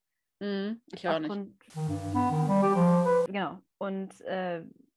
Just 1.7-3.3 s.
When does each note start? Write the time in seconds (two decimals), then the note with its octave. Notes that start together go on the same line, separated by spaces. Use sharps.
1.76 D#3
1.89 G2
2.15 B3
2.31 D#3
2.48 G3
2.63 G4
2.76 F3
3.06 B4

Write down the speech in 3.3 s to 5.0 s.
Genau. Und äh,